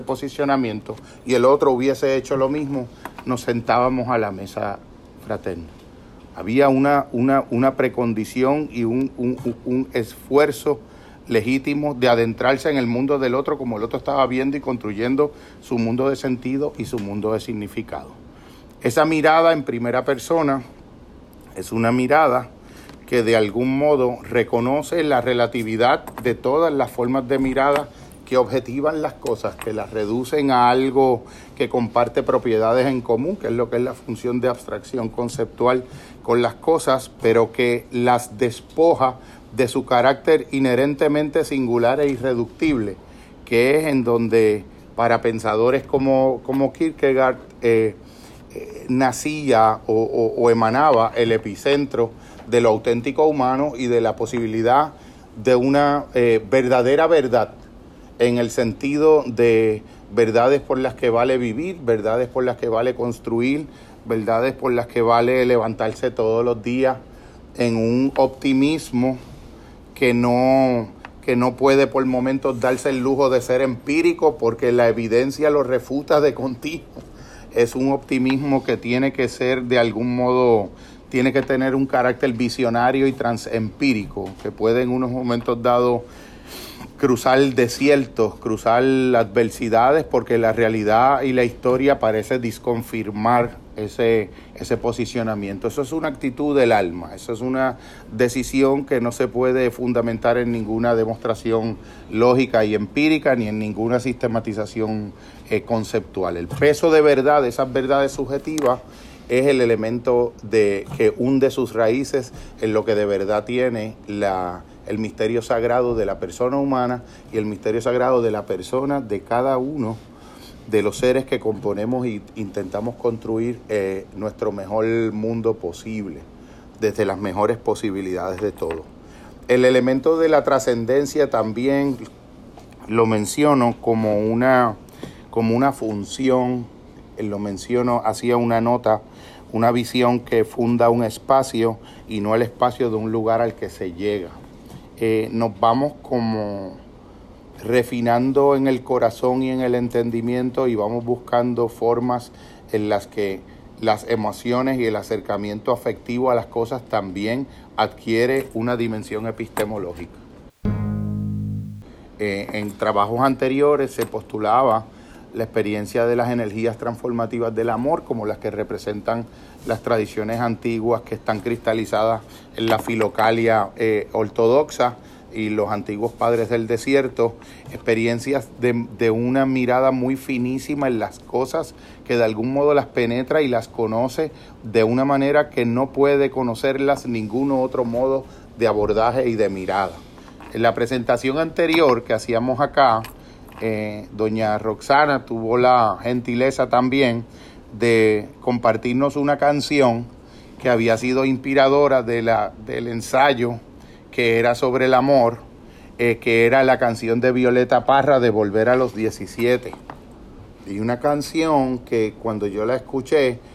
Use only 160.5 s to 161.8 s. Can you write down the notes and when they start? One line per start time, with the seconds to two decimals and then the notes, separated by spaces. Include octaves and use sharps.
160.65 G#1 G#2 G#3